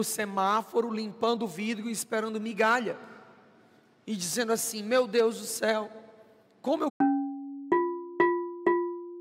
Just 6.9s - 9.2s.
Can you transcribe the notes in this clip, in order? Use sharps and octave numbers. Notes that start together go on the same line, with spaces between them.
C#4
F4
F4
F4